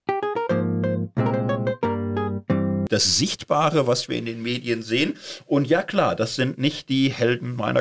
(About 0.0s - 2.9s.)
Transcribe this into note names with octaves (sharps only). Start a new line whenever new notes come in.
G4
G#4
A#4
G#2 F3 A#3 C5
C5
C2 A#2 G#3 C4
A#4
C5
C#5
C5
G2 G3 A#3 A#4
G#4
G2 E3 G3 C4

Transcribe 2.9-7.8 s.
das Sichtbare, was wir in den Medien sehen. Und ja klar, das sind nicht die Helden meiner